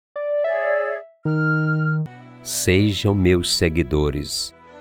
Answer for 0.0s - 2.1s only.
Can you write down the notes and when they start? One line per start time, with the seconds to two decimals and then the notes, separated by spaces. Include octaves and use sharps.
0.16 D5
0.44 G#4 C#5 D5 E5
1.25 D#3 F6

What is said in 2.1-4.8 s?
Sejam meus seguidores